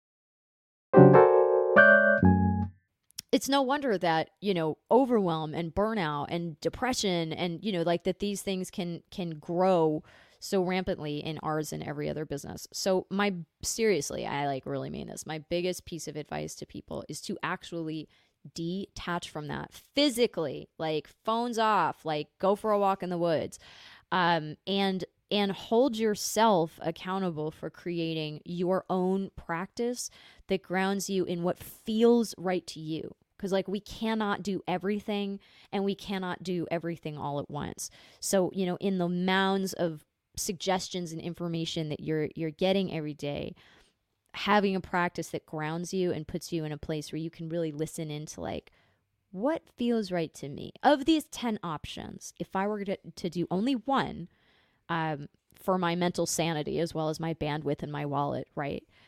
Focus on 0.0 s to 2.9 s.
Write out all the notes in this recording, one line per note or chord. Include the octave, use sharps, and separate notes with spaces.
C#3 F#3 D4 F#4 G4 C5
F#4 A4 A#4 C5 D5 G#5
G#3 C#5 D5 E5 F#6 G6
F#2 A3 G#5